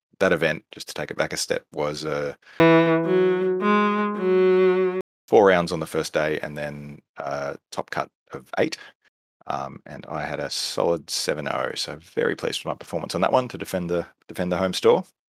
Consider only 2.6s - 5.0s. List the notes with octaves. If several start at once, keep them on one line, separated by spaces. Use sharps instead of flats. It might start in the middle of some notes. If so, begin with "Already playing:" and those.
Already playing: E3
F#3
G#3
F#3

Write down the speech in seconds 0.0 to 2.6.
that event, just to take it back a step, was uh,